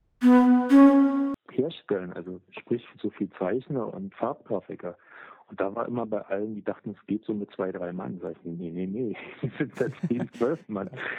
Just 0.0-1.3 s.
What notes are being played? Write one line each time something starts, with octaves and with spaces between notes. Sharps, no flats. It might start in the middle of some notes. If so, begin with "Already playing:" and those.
B3
C#4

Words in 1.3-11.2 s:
herstellen. Also sprich so viel Zeichner und Farbgrafiker. Und da war immer bei allen, die dachten, es geht so mit zwei, drei Mann. Sag ich, nee, nee, nee, es sind da zehn, zwölf Mann.